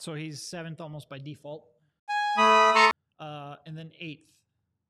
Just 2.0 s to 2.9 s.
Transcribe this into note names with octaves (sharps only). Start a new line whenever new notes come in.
G#5
A3 B5 D#6
A4 A5 A#5 C6 C#6